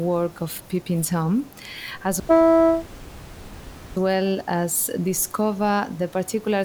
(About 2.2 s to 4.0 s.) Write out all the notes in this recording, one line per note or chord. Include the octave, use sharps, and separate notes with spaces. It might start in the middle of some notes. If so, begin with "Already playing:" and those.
E4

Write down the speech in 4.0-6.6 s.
well as discover the particular